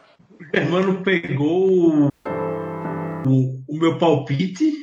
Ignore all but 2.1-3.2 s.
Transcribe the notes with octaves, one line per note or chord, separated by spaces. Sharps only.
G2 E3 A4 C5
G2 E3